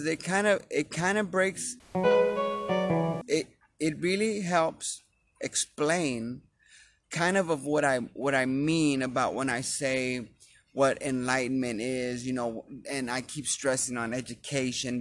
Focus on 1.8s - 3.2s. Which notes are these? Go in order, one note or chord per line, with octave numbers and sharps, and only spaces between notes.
F#3
G#3 B4
C#5
F#3 D5
E3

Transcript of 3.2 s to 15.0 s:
it. It really helps explain kind of of what I what I mean about when I say what enlightenment is, you know, and I keep stressing on education